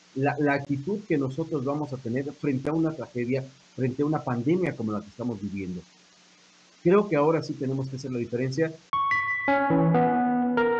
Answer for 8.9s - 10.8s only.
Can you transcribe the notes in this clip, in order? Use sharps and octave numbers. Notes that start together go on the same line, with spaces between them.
C#6
B6
C#4
E3
B3
A#4